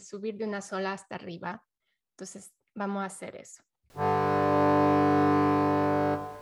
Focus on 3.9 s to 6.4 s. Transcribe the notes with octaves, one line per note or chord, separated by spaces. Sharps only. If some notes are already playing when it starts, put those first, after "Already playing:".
G2 D3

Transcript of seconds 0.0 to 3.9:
subir de una sola hasta arriba. Entonces, vamos a hacer eso.